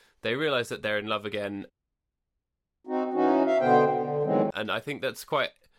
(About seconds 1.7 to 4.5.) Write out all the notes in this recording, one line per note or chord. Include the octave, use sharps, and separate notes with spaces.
C4 D#4 F#4
E3 C#4 D#4 F#4
E5 F5
B2 D3 B3 C5 G5
D3
B2 D#3 E3 F#3 G#3 C4